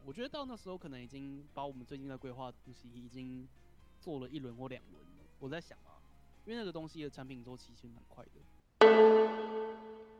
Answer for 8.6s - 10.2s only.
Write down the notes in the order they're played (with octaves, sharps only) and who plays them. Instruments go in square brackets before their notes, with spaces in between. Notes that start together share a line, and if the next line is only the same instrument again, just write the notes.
[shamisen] A3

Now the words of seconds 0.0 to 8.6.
我觉得到那时候可能已经把我们最近在规划的东西已经做了一轮或两轮了。我在想啊，因为那个东西的产品周期其实蛮快的。